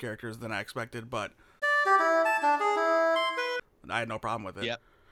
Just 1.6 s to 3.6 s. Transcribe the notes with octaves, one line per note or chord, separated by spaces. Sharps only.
D5
G4
E4
A5
D4
G#4
E4
C6
B4